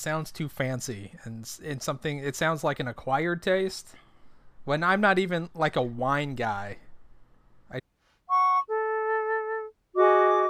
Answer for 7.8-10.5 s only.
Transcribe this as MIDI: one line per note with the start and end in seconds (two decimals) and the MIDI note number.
8.29 8.58 78
8.29 8.58 85
8.68 9.65 69
9.96 10.46 66
9.96 10.46 68
9.96 10.46 75
9.96 10.46 86